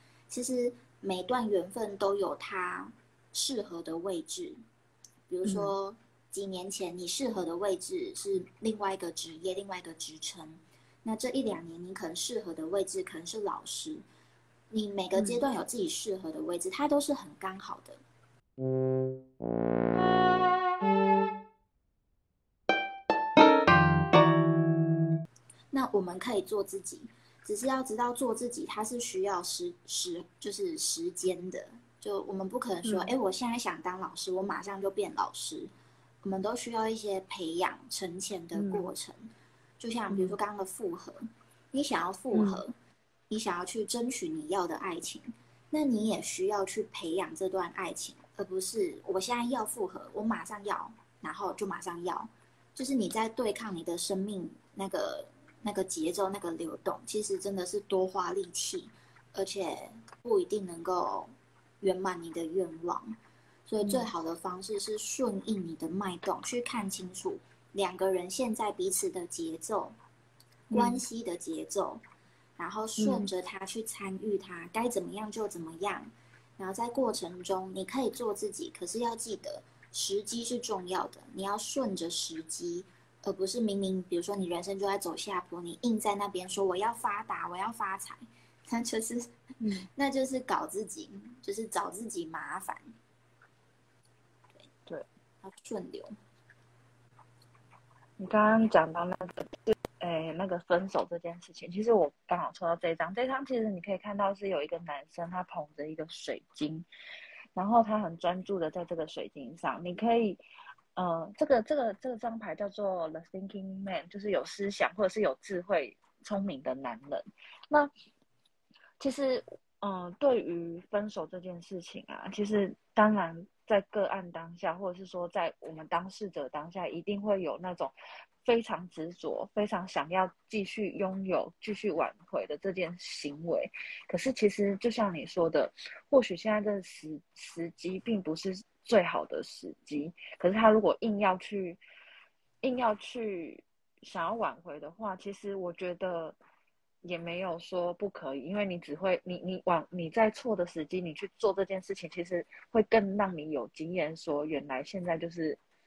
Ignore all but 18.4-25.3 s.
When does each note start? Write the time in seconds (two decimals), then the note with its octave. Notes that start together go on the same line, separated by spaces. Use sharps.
18.59 C3
19.41 A#1
19.96 F#4
20.82 G3 A4
22.69 G5
23.10 A5
23.37 C#4 D#4 A4 A#4
23.67 F2 D#3 F4 G4
24.13 D#3 E3 E4 F#4 D5 A#5